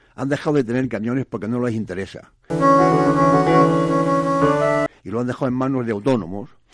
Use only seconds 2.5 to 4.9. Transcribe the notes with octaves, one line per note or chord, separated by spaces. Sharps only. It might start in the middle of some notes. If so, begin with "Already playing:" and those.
Already playing: D3 E3
C#4
E3 F#4
D3
C#4
D3
E3 C#4
D3 F#4
E3
C#4
D3
C#4
E3 C#4
C#4
C#4
D3 D4
E5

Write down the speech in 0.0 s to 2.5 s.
Han dejado de tener camiones porque no les interesa.